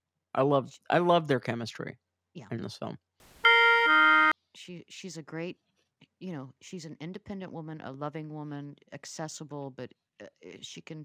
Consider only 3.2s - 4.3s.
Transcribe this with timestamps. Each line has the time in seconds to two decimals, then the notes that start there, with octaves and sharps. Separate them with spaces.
3.45 A#4 F6 C7 G7
3.87 D#4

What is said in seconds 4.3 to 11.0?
She she's a great, you know, she's an independent woman, a loving woman, accessible, but uh, uh, she can